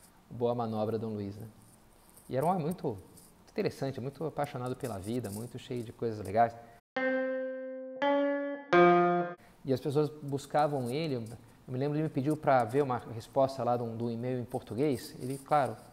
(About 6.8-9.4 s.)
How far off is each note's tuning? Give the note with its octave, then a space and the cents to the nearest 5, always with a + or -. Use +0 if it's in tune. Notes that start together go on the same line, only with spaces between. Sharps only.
C4 -10
C#4 +35
F3 +5